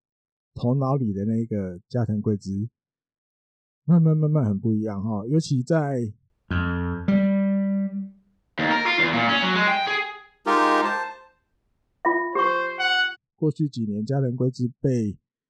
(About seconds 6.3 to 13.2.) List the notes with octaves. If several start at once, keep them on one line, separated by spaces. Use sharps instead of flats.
F2
G3
D#2
A#4
F4
E2
A#2
C#4
F#3
G#3
G5
G#4
G#3 D#4 F4 G4 A#4
C5 A5
F4 E5
G4 C5 C#6
F#5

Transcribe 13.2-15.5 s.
过去几年，加藤贵之被